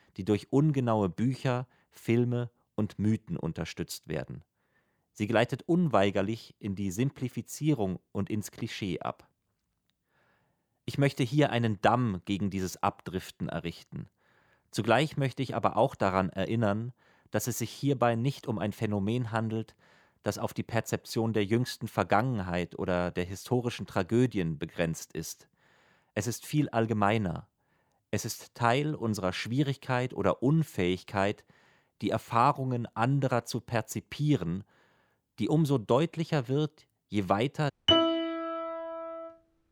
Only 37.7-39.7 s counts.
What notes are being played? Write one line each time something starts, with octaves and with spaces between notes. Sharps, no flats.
E4 F#7